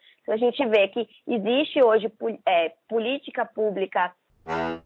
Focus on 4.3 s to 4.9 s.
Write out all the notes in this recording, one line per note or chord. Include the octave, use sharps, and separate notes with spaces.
E2